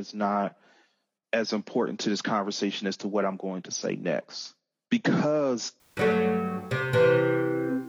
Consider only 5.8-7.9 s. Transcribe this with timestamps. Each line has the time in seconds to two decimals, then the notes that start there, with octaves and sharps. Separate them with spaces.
5.97 G2 F#3 A3
6.71 C3
6.93 C3 E3